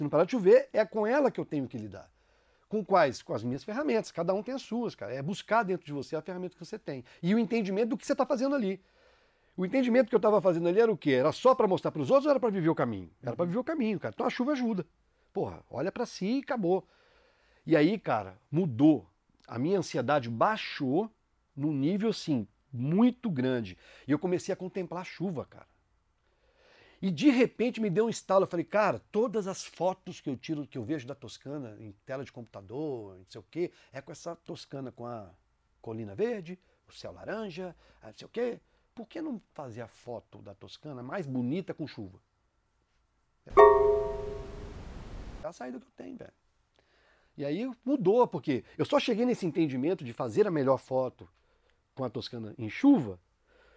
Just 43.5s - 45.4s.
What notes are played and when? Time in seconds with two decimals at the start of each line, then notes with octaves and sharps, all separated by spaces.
43.57 G4 G#4 C5 E5 A#5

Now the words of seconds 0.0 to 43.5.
não parar de chover, é com ela que eu tenho que lidar. Com quais? Com as minhas ferramentas. Cada um tem as suas, cara. É buscar dentro de você a ferramenta que você tem. E o entendimento do que você está fazendo ali. O entendimento que eu estava fazendo ali era o quê? Era só para mostrar para os outros ou era para viver o caminho? Era para viver o caminho, cara. Então a chuva ajuda. Porra, olha para si e acabou. E aí, cara, mudou. A minha ansiedade baixou num nível, assim, muito grande. E eu comecei a contemplar a chuva, cara. E de repente me deu um estalo. Eu falei, cara, todas as fotos que eu tiro, que eu vejo da Toscana em tela de computador, não sei o quê, é com essa Toscana com a colina verde, o céu laranja, não sei o quê. Por que não fazer a foto da Toscana mais bonita com chuva? É